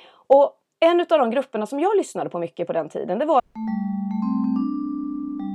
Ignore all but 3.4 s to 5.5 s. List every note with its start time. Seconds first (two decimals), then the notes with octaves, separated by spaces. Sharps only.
3.55 A3
3.68 G3
4.11 A3
4.22 C4
4.44 C4
4.56 D4
5.39 G3